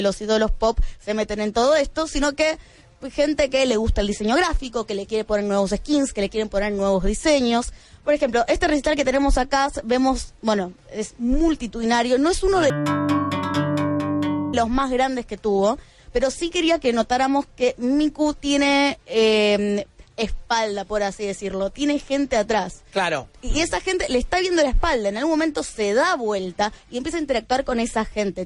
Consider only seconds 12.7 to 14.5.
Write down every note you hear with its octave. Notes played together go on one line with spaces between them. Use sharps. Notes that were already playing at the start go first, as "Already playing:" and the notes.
Already playing: D3 D4
G2 E4
G2 C#4
F#3 D4
E4
D3 D4
G2
G2
F#3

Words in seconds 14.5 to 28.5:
los más grandes que tuvo, pero sí quería que notáramos que Miku tiene eh, espalda, por así decirlo, tiene gente atrás. Claro. Y esa gente le está viendo la espalda, en algún momento se da vuelta y empieza a interactuar con esa gente.